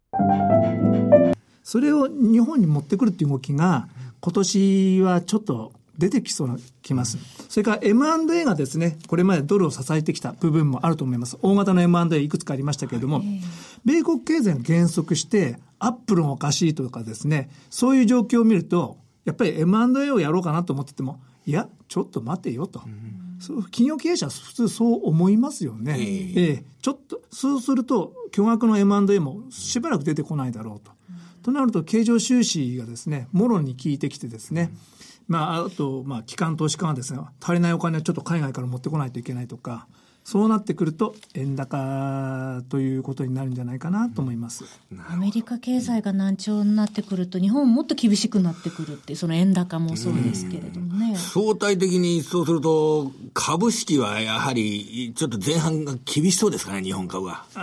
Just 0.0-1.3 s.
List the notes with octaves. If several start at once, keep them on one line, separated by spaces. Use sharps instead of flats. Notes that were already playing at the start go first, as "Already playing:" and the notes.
G5
G2 D3 G3 F5
G5
F5
A2 F3 B3 E5
A2 G3 B3
F3 C4 D5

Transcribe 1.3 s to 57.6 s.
それを日本に持ってくるっていう動きが、今年はちょっと出てきそうな気ます。それから M&A がですね、これまでドルを支えてきた部分もあると思います。大型の M&A いくつかありましたけれども、米国経済が減速して、アップルもおかしいとかですね、そういう状況を見ると、やっぱり M&A をやろうかなと思ってても、いや、ちょっと待てよと。そう企業経営者は普通そう思いますよね。えー、えー、ちょっと、そうすると、巨額の M&A もしばらく出てこないだろうと。となると、経常収支がですね、もろに効いてきてですね、まあ、あと、まあ、機関投資家がですね、足りないお金をちょっと海外から持ってこないといけないとか、そうなってくると、円高ということになるんじゃないかなと思います。アメリカ経済が難聴になってくると、日本もっと厳しくなってくるっていう、その円高もそうですけれどもね。相対的にそうすると、株式はやはり、ちょっと前半が厳しそうですかね、日本株は。